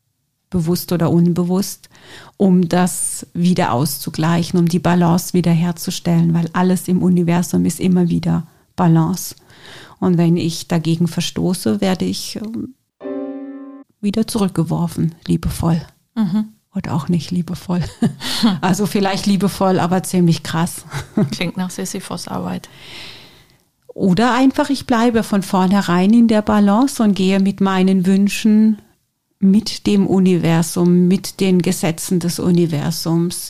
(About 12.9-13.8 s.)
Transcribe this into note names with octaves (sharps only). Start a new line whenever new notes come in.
C4 C#4 G4 D5